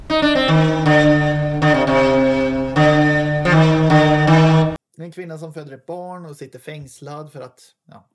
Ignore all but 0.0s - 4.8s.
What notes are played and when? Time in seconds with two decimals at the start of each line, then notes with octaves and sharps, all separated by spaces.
0.10 D#4
0.22 D4
0.35 C4
0.48 D#3
0.86 D3
1.62 D3
1.74 C3
1.87 C3
2.76 D3
3.45 F3
3.52 D#3
3.90 D3
4.27 D#3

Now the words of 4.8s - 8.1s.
Det är En kvinna som föder ett barn och sitter fängslad för att ja,